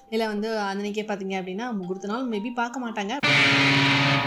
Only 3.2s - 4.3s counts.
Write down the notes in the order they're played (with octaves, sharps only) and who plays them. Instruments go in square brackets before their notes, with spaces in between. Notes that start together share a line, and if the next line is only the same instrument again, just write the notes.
[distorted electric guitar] C#3 D4